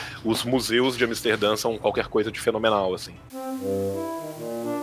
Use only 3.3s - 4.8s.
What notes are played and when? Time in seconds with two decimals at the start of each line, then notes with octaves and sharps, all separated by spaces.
3.32 C4
3.56 G2
3.94 E4
4.19 D#3
4.35 A#2
4.64 D4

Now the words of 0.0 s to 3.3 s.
os museus de Amsterdã são qualquer coisa de fenomenal, assim.